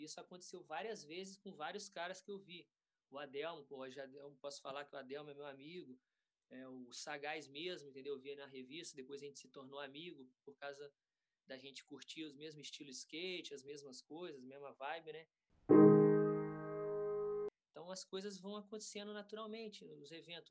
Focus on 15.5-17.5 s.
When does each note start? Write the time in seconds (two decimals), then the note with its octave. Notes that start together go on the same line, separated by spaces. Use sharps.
15.69 D#3 G#3 D#4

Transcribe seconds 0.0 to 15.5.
E isso aconteceu várias vezes com vários caras que eu vi. O Adelmo, pô, já posso falar que o Adelmo é meu amigo, é, o Sagaz mesmo, entendeu? Eu via na revista, depois a gente se tornou amigo por causa da gente curtir os mesmos estilos skate, as mesmas coisas, a mesma vibe, né?